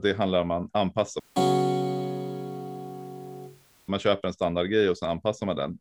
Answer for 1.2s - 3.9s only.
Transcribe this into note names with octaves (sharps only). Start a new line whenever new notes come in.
C#3 F#3 B3 C#4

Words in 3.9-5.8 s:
Man köper en standardgrej och sen anpassar man den.